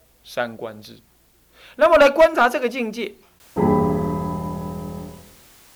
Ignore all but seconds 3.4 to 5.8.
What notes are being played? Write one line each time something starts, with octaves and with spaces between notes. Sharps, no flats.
E1 G2 A#3 G4 G#4 B5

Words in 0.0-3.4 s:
三观字，那么来观察这个境界。